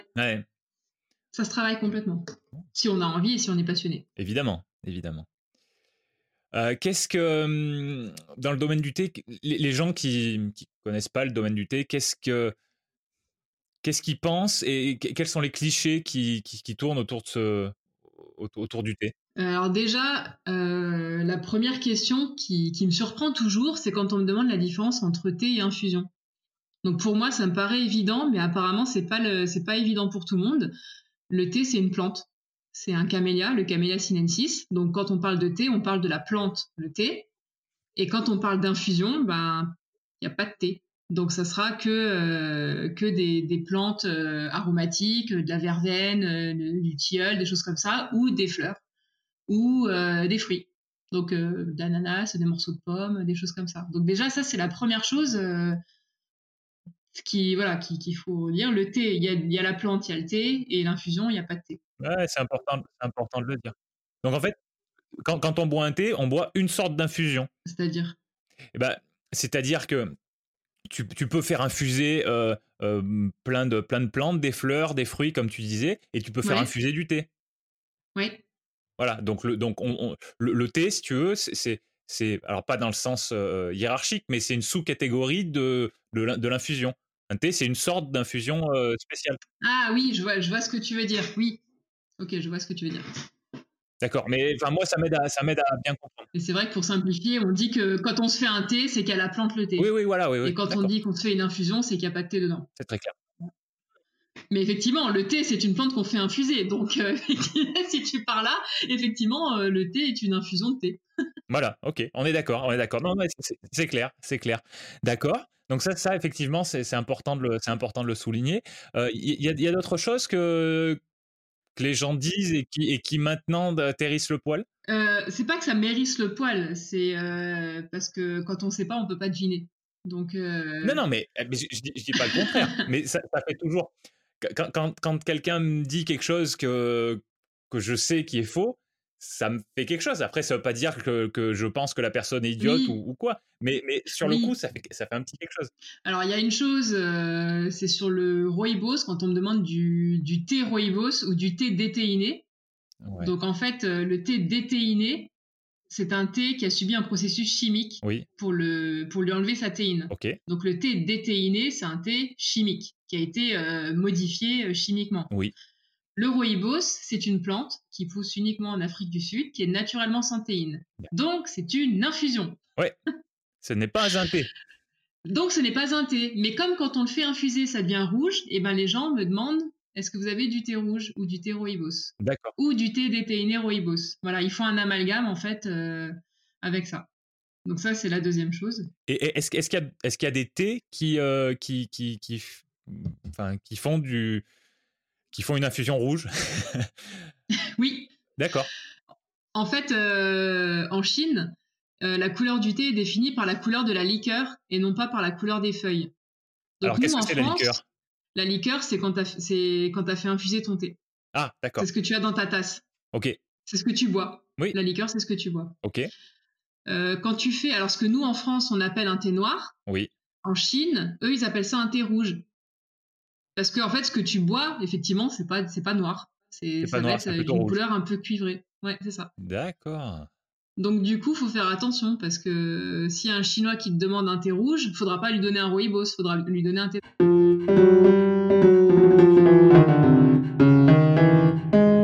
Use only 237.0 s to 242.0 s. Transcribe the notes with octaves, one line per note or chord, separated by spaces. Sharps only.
F3
G3
F#3
G3
G3
F#3
F3
F#3
F3
F#3
F3
F3
E3
D3
D#3
D3
C3
C#3
D#3
E3
G#3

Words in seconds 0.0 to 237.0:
Ouais, Ça se travaille complètement. Si on a envie et si on est passionné. évidemment, évidemment. Euh, Qu'est-ce que hum, dans le domaine du thé, les, gens qui qui connaissent pas le domaine du thé, qu'est-ce que qu'est-ce qu'ils pensent et que- quels sont les clichés qui, qui, qui tournent autour de ce autour, autour du thé? Alors déjà, euh, la première question qui, qui me surprend toujours, c'est quand on me demande la différence entre thé et infusion. Donc pour moi, ça me paraît évident, mais apparemment c'est pas le, c'est pas évident pour tout le monde. Le thé, c'est une plante. C'est un camélia, le camélia sinensis. Donc quand on parle de thé, on parle de la plante, le thé. Et quand on parle d'infusion, ben il y a pas de thé. Donc ça sera que euh, que des, des plantes euh, aromatiques, de la verveine, euh, du tilleul, des choses comme ça, ou des fleurs ou euh, des fruits. Donc euh, de l'ananas, des morceaux de pommes, des choses comme ça. Donc déjà ça c'est la première chose qui voilà qui- qu'il faut dire. Le thé, il y a, il y a la plante, il y a le thé, et l'infusion, il n'y a pas de thé. Ouais, c'est important, c'est important de le dire. Donc en fait, quand, quand on boit un thé, on boit une sorte d'infusion. C'est-à-dire? Eh ben, c'est-à-dire que tu, tu peux faire infuser euh, euh, plein de plein de plantes, des fleurs, des fruits comme tu disais, et tu peux faire Ouais. infuser du thé. Oui, Voilà. Donc le donc on, on- le, le thé, si tu veux, c'est c'est alors pas dans le sens euh, hiérarchique, mais c'est une sous-catégorie de de, l'infusion. Un thé, c'est une sorte d'infusion euh, spéciale. Ah oui, je vois, je vois ce que tu veux dire. Oui. Ok, je vois ce que tu veux dire. D'accord, mais enfin moi ça m'aide à ça m'aide à bien comprendre. Et c'est vrai que pour simplifier, on dit que quand on se fait un thé, c'est qu'elle a plante le thé. Oui oui voilà oui. Et quand on dit qu'on se fait une infusion, c'est qu'il n'y a pas de thé dedans. C'est très clair. Mais effectivement, le thé, c'est une plante qu'on fait infuser. Donc, euh, si tu pars là, effectivement, euh, le thé est une infusion de thé. Voilà, ok, on est d'accord, on est d'accord. Non, c'est clair, c'est clair. D'accord. Donc ça, ça effectivement, c'est important de le, c'est important de le souligner. Il euh, y, a, y a d'autres choses que que les gens disent et qui et qui maintenant atterrissent le poil? Euh, c'est pas que ça mérisse le poil, c'est parce que quand on sait pas, on peut pas deviner. Donc non, non, mais, je, je, dis, pas le contraire. mais ça, ça fait toujours quand, quand, quand quelqu'un me dit quelque chose que, que je sais qui est faux, ça me fait quelque chose. Après, ça veut pas dire que, que je pense que la personne est idiote ou, ou, quoi. Mais, mais sur le coup, ça fait, ça fait un petit quelque chose. Alors, il y a une chose, euh, c'est sur le rooibos, quand on me demande du, du thé rooibos ou du thé déthéiné. Ouais. Donc, en fait, euh, le thé déthéiné, c'est un thé qui a subi un processus chimique pour, le, pour lui enlever sa théine. Donc le thé déthéiné, c'est un thé chimique qui a été euh, modifié euh, chimiquement. Oui. Le rooibos, c'est une plante qui pousse uniquement en Afrique du Sud, qui est naturellement sans théine. Donc c'est une infusion. Ouais. ce n'est pas un thé. Donc ce n'est pas un thé. Mais comme quand on le fait infuser, ça devient rouge, et eh ben les gens me demandent est-ce que vous avez du thé rouge ou du thé rooibos? D'accord. Ou du thé déthéiné rooibos. Voilà, ils font un amalgame en fait euh, avec ça. Donc ça, c'est la deuxième chose. Et est-ce qu'il y, a, est qu'il y a des thés qui, euh, qui, qui, qui, enfin, qui font du, qui font une infusion rouge Oui. D'accord. En fait, euh, en Chine, la couleur du thé est définie par la couleur de la liqueur et non pas par la couleur des feuilles. Donc, Alors qu'est-ce que c'est la liqueur? la liqueur, c'est quand quand t'as fait infuser ton thé. Ah, d'accord. C'est ce que tu as dans ta tasse. Ok. C'est ce que tu bois. Oui. La liqueur, c'est ce que tu bois. Ok. Euh, quand tu fais, alors ce que nous en France on appelle un thé noir. Oui. En Chine, eux ils appellent ça un thé rouge. Parce que en fait, ce que tu bois, effectivement, c'est pas c'est pas noir. C'est ça va être une couleur un peu cuivrée. Ouais, c'est ça. D'accord. Donc du coup, faut faire attention parce que s'il y a un Chinois qui te demande un thé rouge, faudra pas lui donner un rooibos, faudra lui donner un thé